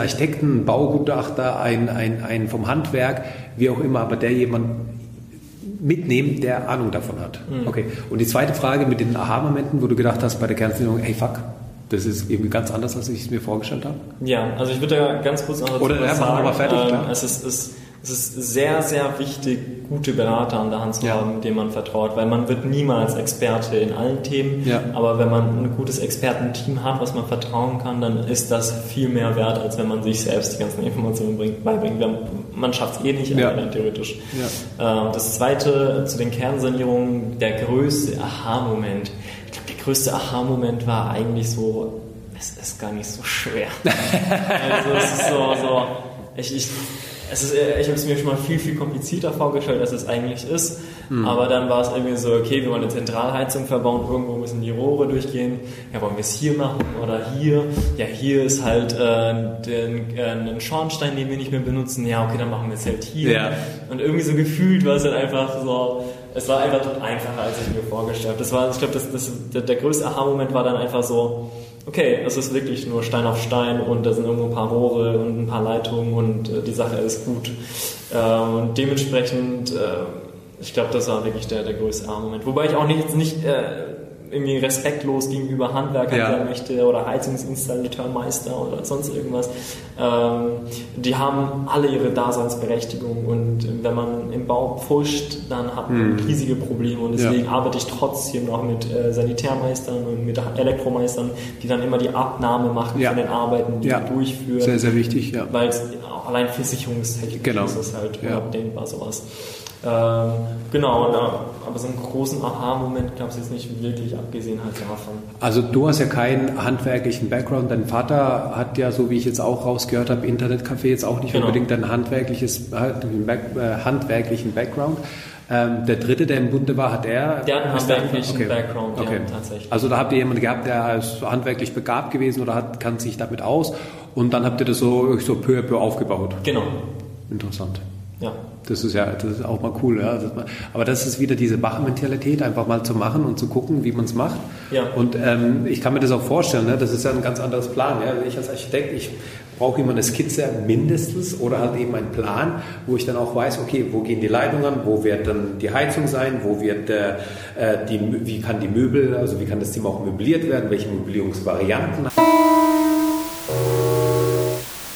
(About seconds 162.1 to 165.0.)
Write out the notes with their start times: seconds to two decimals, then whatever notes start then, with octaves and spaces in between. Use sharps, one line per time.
162.18 D#4 E4
163.49 D#2 B2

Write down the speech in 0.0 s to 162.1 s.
Architekten, einen Baugutachter, einen, einen, einen vom Handwerk, wie auch immer, aber der jemand mitnehmen, der Ahnung davon hat. Mhm. Okay. Und die zweite Frage mit den Aha-Momenten, wo du gedacht hast bei der Kernsanierung, ey fuck, das ist irgendwie ganz anders, als ich es mir vorgestellt habe. Ja, also ich würde da ganz kurz noch dazu Oder, ja, sagen. Mal fertig, ähm, es ist, es es ist sehr, sehr wichtig, gute Berater an der Hand zu ja. haben, denen man vertraut, weil man wird niemals Experte in allen Themen, ja. aber wenn man ein gutes Expertenteam hat, was man vertrauen kann, dann ist das viel mehr wert, als wenn man sich selbst die ganzen Informationen bringt, beibringt. Man schafft es eh nicht, ja. aber theoretisch. Ähm, das zweite zu den Kernsanierungen, der größte Aha-Moment. Größte Aha-Moment war eigentlich so, es ist gar nicht so schwer. also es ist so, so ich, ich es ist, ich habe es mir schon mal viel, viel komplizierter vorgestellt, als es eigentlich ist. Mhm. Aber dann war es irgendwie so, okay, wir wollen eine Zentralheizung verbauen, irgendwo müssen die Rohre durchgehen. Ja, wollen wir es hier machen oder hier? Ja, hier ist halt äh, den, äh, ein Schornstein, den wir nicht mehr benutzen. Ja, okay, dann machen wir es halt hier. Ja. Und irgendwie so gefühlt war es halt einfach so, es war einfach einfacher, als ich mir vorgestellt habe. Das war, ich glaube, das, das, der, der größte Aha-Moment war dann einfach so, okay, es ist wirklich nur Stein auf Stein und da sind irgendwo ein paar Rohre und ein paar Leitungen und äh, die Sache ist gut. Äh, und dementsprechend, äh, ich glaube, das war wirklich der, der größte Moment. Wobei ich auch nicht, nicht äh, irgendwie respektlos gegenüber Handwerkern ja. sein möchte oder Heizungsinstallateurmeister oder sonst irgendwas. Ähm, die haben alle ihre Daseinsberechtigung und wenn man im Bau pfuscht, dann hat man mhm. riesige Probleme und deswegen ja. arbeite ich trotzdem noch mit äh, Sanitärmeistern und mit Elektromeistern, die dann immer die Abnahme machen ja. von den Arbeiten, die ja. wir durchführen. Sehr, sehr wichtig, ja. Weil allein versicherungstechnisch genau. ist es halt unabdingbar sowas. Ähm, genau, aber so einen großen Aha-Moment gab es jetzt nicht wirklich, abgesehen halt davon. Also du hast ja keinen handwerklichen Background. Dein Vater hat ja, so wie ich jetzt auch rausgehört habe, Internetcafé jetzt auch nicht genau. unbedingt einen handwerkliches, äh, handwerklichen Background. Ähm, der dritte, der im Bunde war, hat er. Der hat einen handwerklichen okay. Background, okay. ja, tatsächlich. Also da habt ihr jemanden gehabt, der ist handwerklich begabt gewesen oder hat, kann sich damit aus und dann habt ihr das so, so peu à peu aufgebaut. Genau. Interessant. Ja. Das ist ja das ist auch mal cool. Ja. aber das ist wieder diese Bach-Mentalität, einfach mal zu machen und zu gucken, wie man es macht. Ja. Und ähm, ich kann mir das auch vorstellen, ne? das ist ja ein ganz anderes Plan. Ja. Ich als Architekt, ich brauche immer eine Skizze mindestens oder halt eben einen Plan, wo ich dann auch weiß, okay, wo gehen die Leitungen, wo wird dann die Heizung sein, wo wird äh, die, wie kann die Möbel, also wie kann das Zimmer auch möbliert werden, welche Möblierungsvarianten